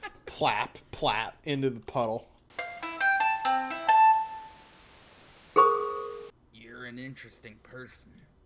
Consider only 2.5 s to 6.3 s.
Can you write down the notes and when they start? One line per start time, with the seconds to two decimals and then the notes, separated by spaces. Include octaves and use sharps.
2.59 F5
2.83 E4
3.00 G5
3.20 A5
3.45 C4
3.70 E4
3.89 A5
5.56 G#4 A#4 C5 C#6 D#6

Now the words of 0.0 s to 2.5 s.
plap, plap into the puddle.